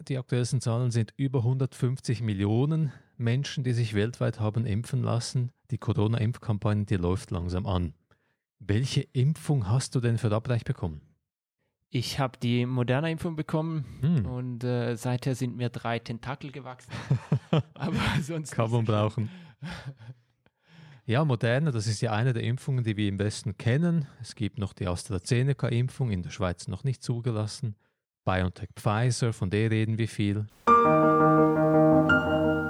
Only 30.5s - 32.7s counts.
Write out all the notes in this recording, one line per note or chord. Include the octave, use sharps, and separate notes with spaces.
A#3 D6
D#3
A#3
D#3
A#3
D#3
D#3
F2
F2 F6
D#3
A#3